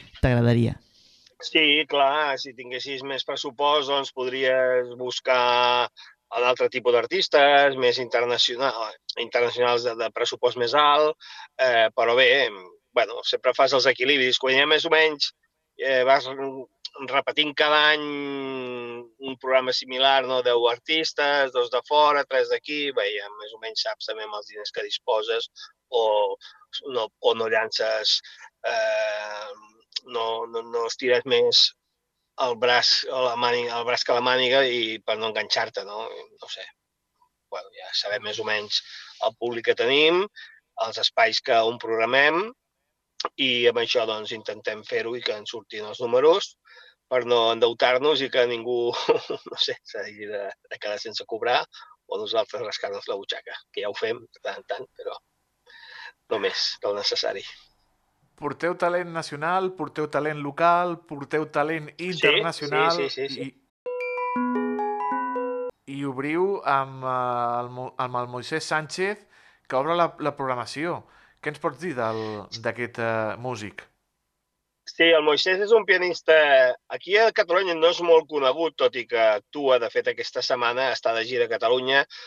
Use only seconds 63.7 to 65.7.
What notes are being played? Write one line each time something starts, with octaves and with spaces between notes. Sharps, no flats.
B4
D7
B5
B3
G#4
G#5
B5
C4
B4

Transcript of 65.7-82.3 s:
I, i obriu amb, uh, el, amb el Moisés Sánchez, que obre la, la programació. Què ens pots dir d'aquest uh, músic? Sí, el Moisés és un pianista... Aquí a Catalunya no és molt conegut, tot i que actua, de fet, aquesta setmana està de gira a Catalunya,